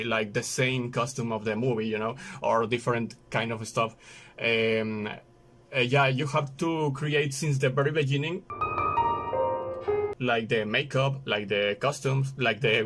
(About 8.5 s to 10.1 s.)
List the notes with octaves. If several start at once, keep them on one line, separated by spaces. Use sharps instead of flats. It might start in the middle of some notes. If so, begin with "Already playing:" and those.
Already playing: D6
D#6
D6
A#5
C5
G#4